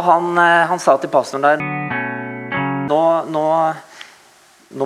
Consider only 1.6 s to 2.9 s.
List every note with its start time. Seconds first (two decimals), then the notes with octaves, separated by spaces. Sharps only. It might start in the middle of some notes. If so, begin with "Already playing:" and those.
Already playing: D3 F#3 B3 F#4
1.90 B2 A3 C#4
2.52 C#3 F#3 C#4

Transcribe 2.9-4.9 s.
nå, nå, nå,